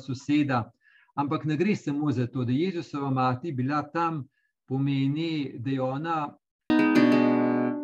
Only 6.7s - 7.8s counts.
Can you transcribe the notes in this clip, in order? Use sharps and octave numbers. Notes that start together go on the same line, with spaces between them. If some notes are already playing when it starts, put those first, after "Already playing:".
Already playing: B3 D#4
G#3
B2 D4
G#3